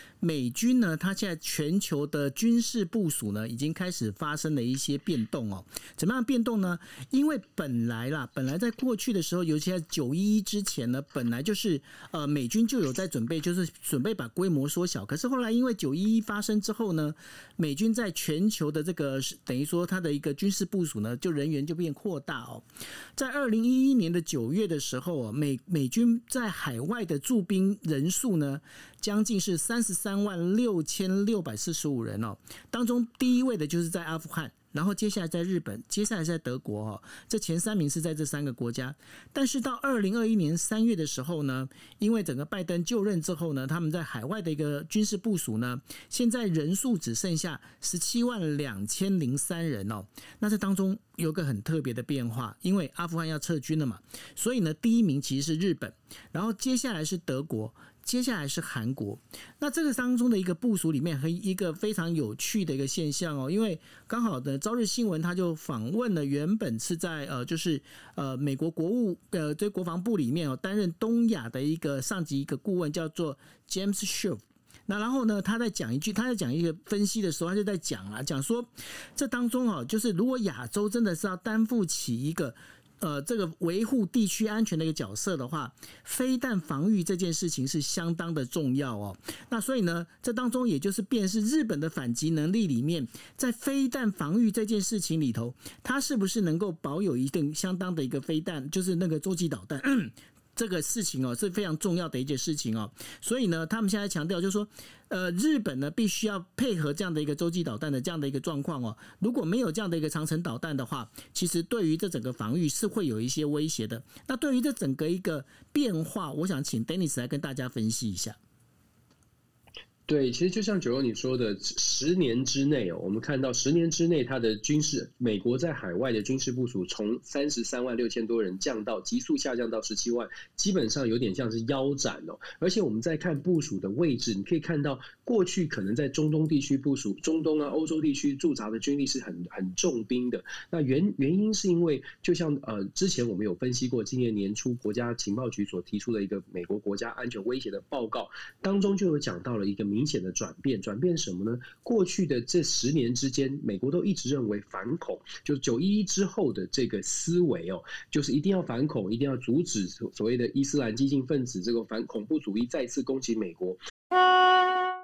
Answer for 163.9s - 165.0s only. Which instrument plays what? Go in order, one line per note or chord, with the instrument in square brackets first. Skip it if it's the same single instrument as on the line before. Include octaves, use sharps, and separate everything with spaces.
[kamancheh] F#4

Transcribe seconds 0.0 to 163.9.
美军呢，它现在全球的军事部署呢，已经开始发生了一些变动哦。怎么样变动呢？因为本来啦，本来在过去的时候，尤其在九一一之前呢，本来就是呃美军就有在准备，就是准备把规模缩小。可是后来因为九一一发生之后呢，美军在全球的这个等于说它的一个军事部署呢，就人员就变扩大哦。在二零一一年的九月的时候啊，美美军军在海外的驻兵人数呢，将近是三十三万六千六百四十五人哦，当中第一位的就是在阿富汗。然后接下来在日本，接下来在德国哦，这前三名是在这三个国家。但是到二零二一年三月的时候呢，因为整个拜登就任之后呢，他们在海外的一个军事部署呢，现在人数只剩下十七万两千零三人哦。那这当中有个很特别的变化，因为阿富汗要撤军了嘛，所以呢，第一名其实是日本，然后接下来是德国。接下来是韩国，那这个当中的一个部署里面，和一个非常有趣的一个现象哦，因为刚好的朝日新闻他就访问了原本是在呃，就是呃美国国务呃在国防部里面哦担任东亚的一个上级一个顾问，叫做 James s h o 那然后呢，他在讲一句，他在讲一个分析的时候，他就在讲啊，讲说这当中哦，就是如果亚洲真的是要担负起一个。呃，这个维护地区安全的一个角色的话，飞弹防御这件事情是相当的重要哦。那所以呢，这当中也就是便是日本的反击能力里面，在飞弹防御这件事情里头，它是不是能够保有一定相当的一个飞弹，就是那个洲际导弹。这个事情哦是非常重要的一件事情哦，所以呢，他们现在强调就是说，呃，日本呢必须要配合这样的一个洲际导弹的这样的一个状况哦，如果没有这样的一个长城导弹的话，其实对于这整个防御是会有一些威胁的。那对于这整个一个变化，我想请 Dennis 来跟大家分析一下。对，其实就像九欧你说的，十年之内哦，我们看到十年之内，它的军事美国在海外的军事部署从三十三万六千多人降到急速下降到十七万，基本上有点像是腰斩哦。而且我们在看部署的位置，你可以看到过去可能在中东地区部署，中东啊、欧洲地区驻扎的军力是很很重兵的。那原原因是因为，就像呃之前我们有分析过，今年年初国家情报局所提出的一个美国国家安全威胁的报告当中，就有讲到了一个。明显的转变。转变什么呢？过去的这十年之间，美国都一直认为反恐，就是九一一之后的这个思维哦，就是一定要反恐，一定要阻止所谓的伊斯兰激进分子这个反恐怖主义再次攻击美国。